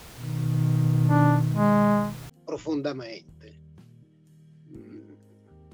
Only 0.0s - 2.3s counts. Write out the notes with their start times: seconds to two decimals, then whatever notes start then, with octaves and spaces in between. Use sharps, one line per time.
0.18 B2 D#3
1.07 D4
1.51 G#3